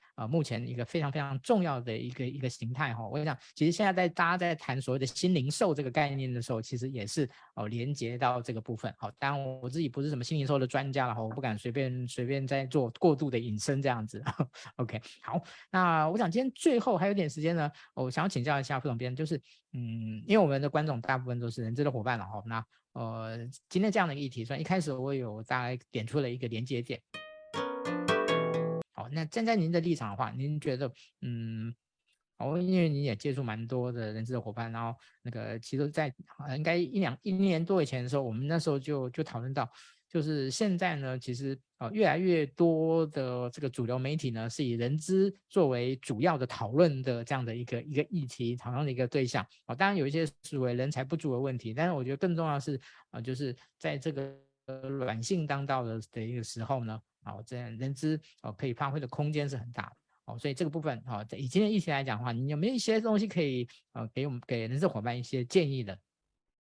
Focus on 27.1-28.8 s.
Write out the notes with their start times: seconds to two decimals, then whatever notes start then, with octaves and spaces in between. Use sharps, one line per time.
27.14 D#5
27.54 B3 C#4 A#4
27.85 F3 D4
28.08 G3 A3 B3 F#4 G4 E5
28.28 B2 E3 C#4 C#5
28.54 E3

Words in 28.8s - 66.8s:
好，那站在您的立场的话，您觉得，嗯，哦，因为你也接触蛮多的人资的伙伴，然后那个其实在，在应该一两一年多以前的时候，我们那时候就就讨论到，就是现在呢，其实啊，越来越多的这个主流媒体呢，是以人资作为主要的讨论的这样的一个一个议题，讨论的一个对象。啊，当然有一些是为人才不足的问题，但是我觉得更重要是啊，就是在这个软性当道的的一个时候呢。好，这样人资哦可以发挥的空间是很大的，哦，所以这个部分好，以今天议题来讲的话，你有没有一些东西可以呃给我们给人资伙伴一些建议的？